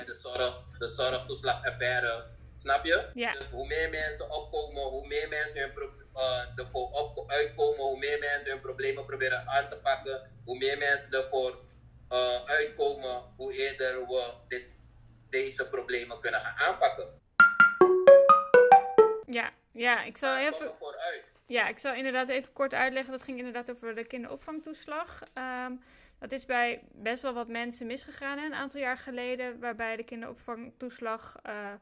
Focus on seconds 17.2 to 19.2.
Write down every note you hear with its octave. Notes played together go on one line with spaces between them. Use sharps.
F6
F6
F#4
C#5
D#6
B4
G5
A4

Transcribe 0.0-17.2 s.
met de, zorg, de zorgtoeslagaffaire. Snap je? Ja. Dus hoe meer mensen opkomen, hoe meer mensen hun pro uh, ervoor op uitkomen, hoe meer mensen hun problemen proberen aan te pakken, hoe meer mensen ervoor uh, uitkomen, hoe eerder we dit, deze problemen kunnen gaan aanpakken.